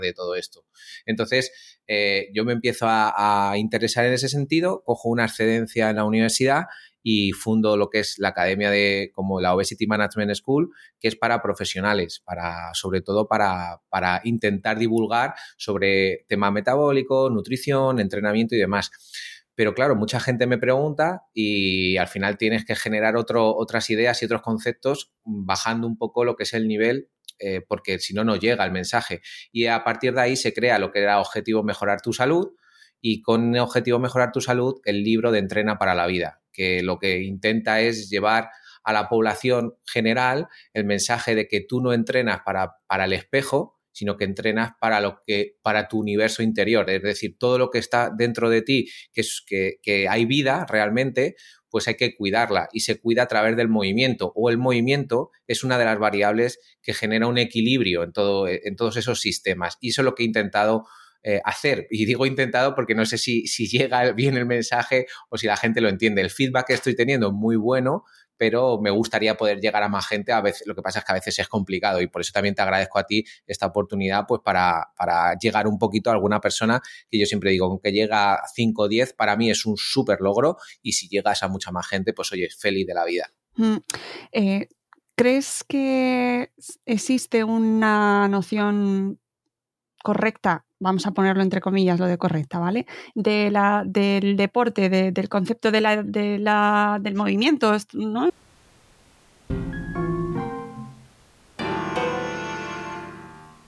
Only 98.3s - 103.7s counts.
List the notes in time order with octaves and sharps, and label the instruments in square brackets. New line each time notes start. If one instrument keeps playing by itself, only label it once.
[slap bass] D#1 A1 F3 [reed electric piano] C3
[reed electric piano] G#6
E3 F4 C#6
[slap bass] C3 A3 C4 [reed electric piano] A#4 G5 C6
[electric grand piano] D#2 [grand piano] A2 F#3 G3 [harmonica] A3 D4 F4 [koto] D5
[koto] B3 C5 F#5